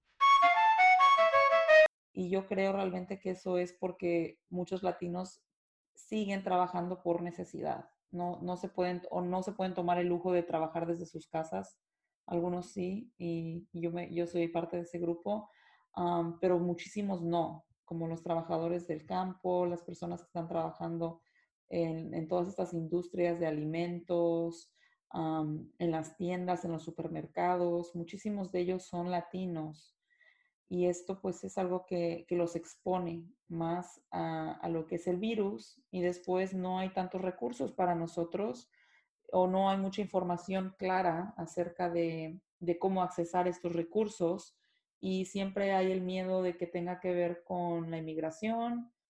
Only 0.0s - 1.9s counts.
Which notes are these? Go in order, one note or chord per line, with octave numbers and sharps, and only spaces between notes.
C#6
F5
A5
F#5
C#6
E5
C#5
E5
D#5